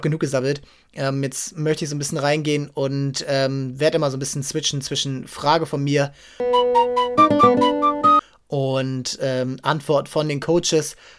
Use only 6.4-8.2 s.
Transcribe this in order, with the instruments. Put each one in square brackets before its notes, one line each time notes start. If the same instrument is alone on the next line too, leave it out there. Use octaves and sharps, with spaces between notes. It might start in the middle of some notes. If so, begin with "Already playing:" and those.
Already playing: [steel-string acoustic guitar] B3
[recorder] B5
A#5
B5
[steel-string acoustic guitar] D#4 [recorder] D6
[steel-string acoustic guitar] D4
[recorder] D6
[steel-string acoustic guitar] B3
[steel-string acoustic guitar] D4 [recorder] B5
[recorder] D6
[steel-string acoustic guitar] D4 [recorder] D#6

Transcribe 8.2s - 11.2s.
und ähm, Antwort von den Coaches